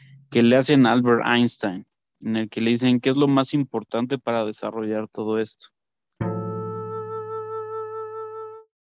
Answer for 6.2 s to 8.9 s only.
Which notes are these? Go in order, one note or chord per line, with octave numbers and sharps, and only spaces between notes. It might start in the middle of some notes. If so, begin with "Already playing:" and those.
A2 F3 F#3 A4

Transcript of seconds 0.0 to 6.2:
que le hacen a Albert Einstein, en el que le dicen qué es lo más importante para desarrollar todo esto